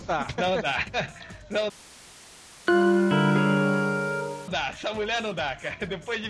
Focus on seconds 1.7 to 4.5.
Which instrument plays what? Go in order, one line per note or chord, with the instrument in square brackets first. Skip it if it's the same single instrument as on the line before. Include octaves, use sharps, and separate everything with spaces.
[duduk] G3 [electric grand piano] F4 [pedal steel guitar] F#6
[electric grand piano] D3 [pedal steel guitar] E4 [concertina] A#4
[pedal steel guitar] G#4 C#5